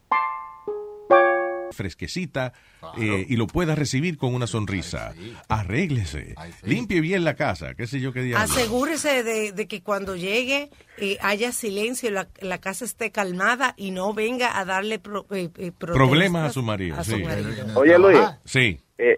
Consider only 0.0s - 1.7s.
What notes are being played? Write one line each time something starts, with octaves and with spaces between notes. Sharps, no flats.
A5 C6 D6
G#4
F4 C#5 G5 D6